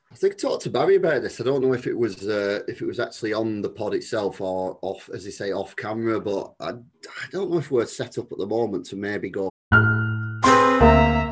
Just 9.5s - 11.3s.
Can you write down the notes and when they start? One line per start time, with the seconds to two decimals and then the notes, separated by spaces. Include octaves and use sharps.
9.72 A2 F6 F#6
10.44 C4 G#4 B4 C6
10.81 D2 A#3 E5 A#5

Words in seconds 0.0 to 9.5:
I think I talked to Barry about this. I don't know if it was uh, if it was actually on the pod itself or off, as they say, off camera. But I, I don't know if we're set up at the moment to maybe go